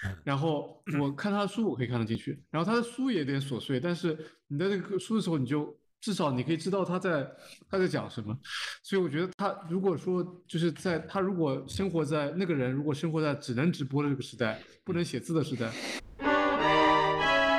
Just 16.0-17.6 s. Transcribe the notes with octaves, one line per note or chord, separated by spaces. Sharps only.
C#4 D4 G4 B4 C#5
D#3 G4 D5 A#5 B5
C#4 E5 G#5 B5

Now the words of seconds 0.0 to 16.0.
然后 我看他的书，我可以看得进去。然后他的书也有点琐碎，但是你在这个书的时候，你就至少你可以知道他在他在讲什么。所以我觉得他如果说就是在他如果生活在那个人如果生活在只能直播的这个时代，不能写字的时代，